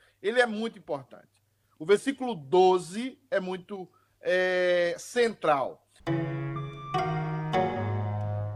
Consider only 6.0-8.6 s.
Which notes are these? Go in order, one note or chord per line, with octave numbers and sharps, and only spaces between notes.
C#3 E3
D6
D#3 F#4 F5
A#2 F#3 G#4
G#2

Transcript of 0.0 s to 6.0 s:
ele é muito importante. O versículo 12 é muito é, central.